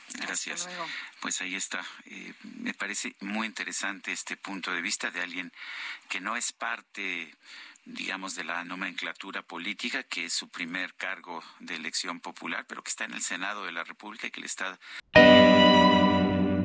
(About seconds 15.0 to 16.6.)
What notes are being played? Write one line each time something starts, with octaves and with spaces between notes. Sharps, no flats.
F#2 G3 B3 D4 D#5 B5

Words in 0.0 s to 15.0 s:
Gracias. Pues ahí está. Eh, me parece muy interesante este punto de vista de alguien que no es parte, digamos, de la nomenclatura política, que es su primer cargo de elección popular, pero que está en el Senado de la República y que le está